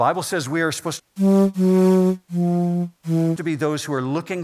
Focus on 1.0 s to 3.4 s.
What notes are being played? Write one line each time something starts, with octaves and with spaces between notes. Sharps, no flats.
G3
F#3
F3
E3